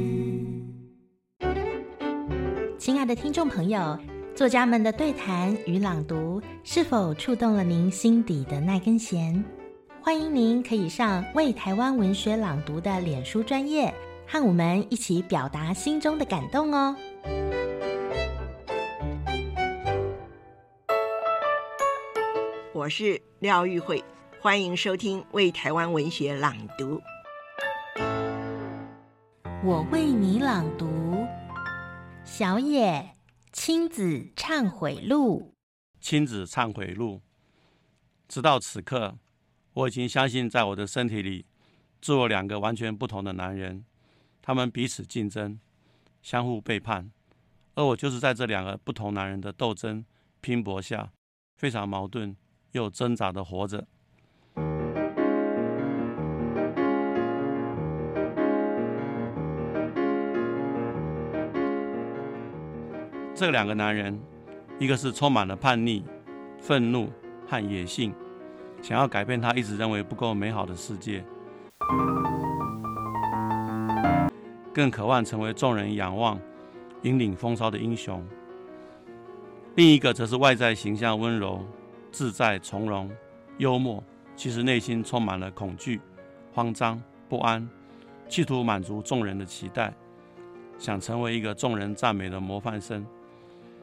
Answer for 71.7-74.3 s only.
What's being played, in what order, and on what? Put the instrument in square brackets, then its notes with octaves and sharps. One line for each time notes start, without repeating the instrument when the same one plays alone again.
[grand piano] D6
F2 C3 D#3 C6
D6
D#6
D6
F2 C3 D#3 A5
A#5
A2 D6
D6
A2 D6
C6
A#5
A5
A2 A#5
A5
A2
A5
G5
F2 D3 F5